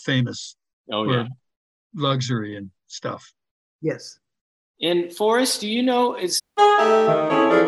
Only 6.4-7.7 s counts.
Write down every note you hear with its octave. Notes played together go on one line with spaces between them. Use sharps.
G#4
A3 D#4 G4 E5
D#3
C4 C#4 E4 G#4 A4 C#5
E3 F3 G#4 A4 D5